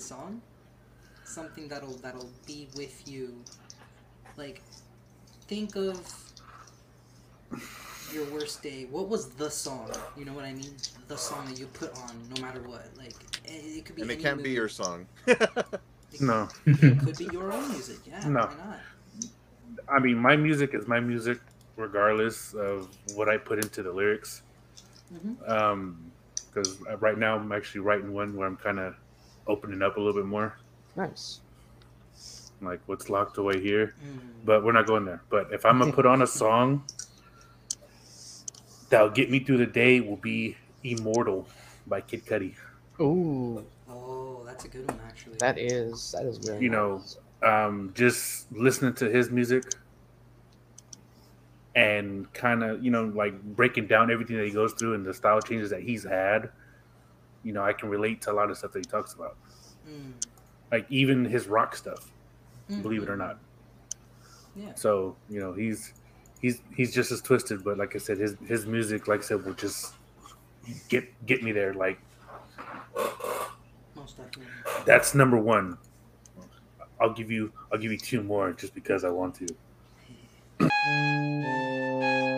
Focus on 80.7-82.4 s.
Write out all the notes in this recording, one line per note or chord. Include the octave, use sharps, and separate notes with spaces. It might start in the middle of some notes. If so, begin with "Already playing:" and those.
Already playing: G#5
D3
C3 A5
G#5